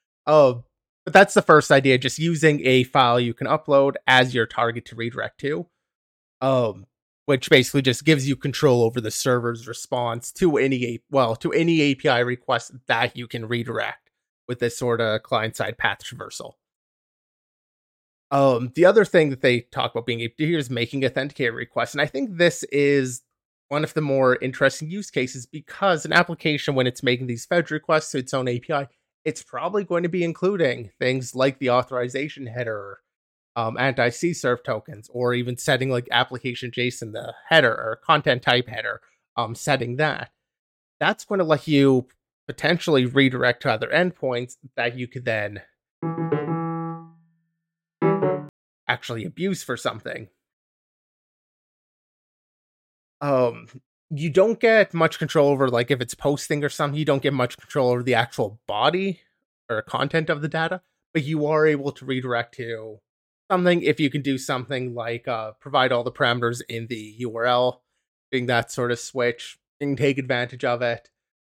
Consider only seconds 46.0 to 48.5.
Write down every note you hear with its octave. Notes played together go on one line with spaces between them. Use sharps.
E3
E3
D3
E3
E3 G3
D3 F#3